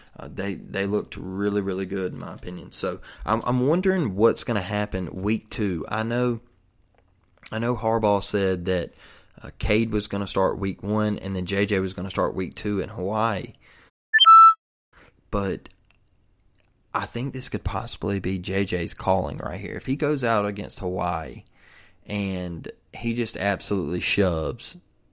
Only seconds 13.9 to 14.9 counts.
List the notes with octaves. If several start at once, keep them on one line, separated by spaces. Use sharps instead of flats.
A6
G7
E6